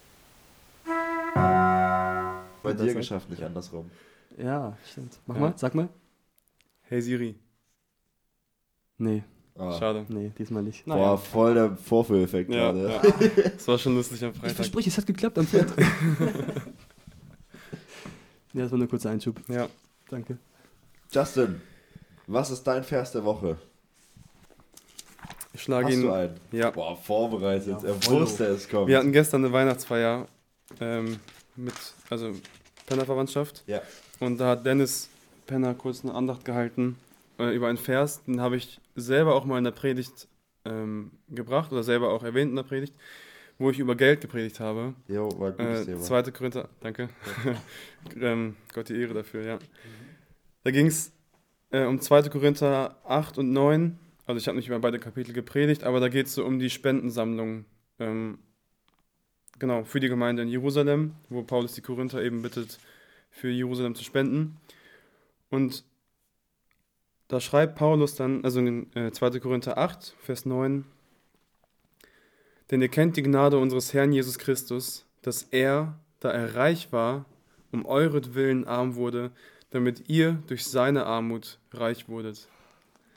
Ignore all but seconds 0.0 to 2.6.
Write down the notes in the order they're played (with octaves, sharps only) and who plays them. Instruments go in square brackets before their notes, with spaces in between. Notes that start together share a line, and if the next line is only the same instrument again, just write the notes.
[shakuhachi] E4
[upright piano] F#2 [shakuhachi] F#5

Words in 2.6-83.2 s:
bei dir geschafft, nicht andersrum. Ja, stimmt. Mach Ja. mal, sag mal. Hey Siri. Nee, Ah. Schade. nee, diesmal nicht. Boah, voll der Vorführeffekt Ja, gerade. ja. Das war schon lustig am Ich Freitag. verspreche, es hat geklappt am Freitag. ja, das war nur ein kurzer Einschub. Ja. Danke. Justin, was ist dein Vers der Woche? Ich schlage Hast ihn. du einen? Ja. Boah, vorbereitet. Ja, er wusste, es kommt. Wir hatten gestern eine Weihnachtsfeier ähm, mit, also Pennerverwandtschaft. Ja. Und da hat Dennis Penner kurz eine Andacht gehalten äh, über einen Vers, den habe ich selber auch mal in der Predigt ähm, gebracht oder selber auch erwähnt in der Predigt, wo ich über Geld gepredigt habe. Jo, war ein gutes Äh, Thema. 2. Korinther, danke. ähm, Gott die Ehre dafür, ja. Da ging es äh, um 2. Korinther 8 und 9. Also ich habe nicht über beide Kapitel gepredigt, aber da geht es so um die Spendensammlung. Ähm, genau, für die Gemeinde in Jerusalem, wo Paulus die Korinther eben bittet, für Jerusalem zu spenden. Und da schreibt Paulus dann, also in äh, 2. Korinther 8, Vers 9, denn ihr kennt die Gnade unseres Herrn Jesus Christus, dass er, da er reich war, um euretwillen arm wurde, damit ihr durch seine Armut reich wurdet.